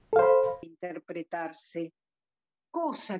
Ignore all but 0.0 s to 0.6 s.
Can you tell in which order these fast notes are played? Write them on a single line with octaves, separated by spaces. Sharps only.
A4 F5 C5 B5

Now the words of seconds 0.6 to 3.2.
interpretarse, cosa